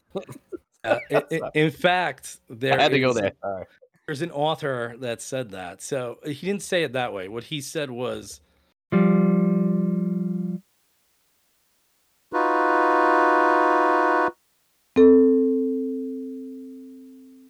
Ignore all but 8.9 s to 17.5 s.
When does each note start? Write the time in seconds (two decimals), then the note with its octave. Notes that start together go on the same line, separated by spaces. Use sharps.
8.92 F3 G3
12.33 D#4 F4 F#4 B4
14.96 C4 A4